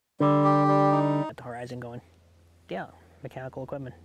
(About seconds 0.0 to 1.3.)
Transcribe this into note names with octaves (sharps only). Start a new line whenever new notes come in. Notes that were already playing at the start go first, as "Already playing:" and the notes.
D3 G3
G4
G3
D#4